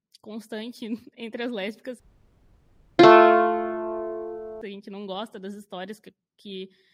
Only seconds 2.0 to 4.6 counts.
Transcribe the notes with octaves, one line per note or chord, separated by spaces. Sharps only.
A3 F4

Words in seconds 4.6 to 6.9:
A gente não gosta das histórias que, que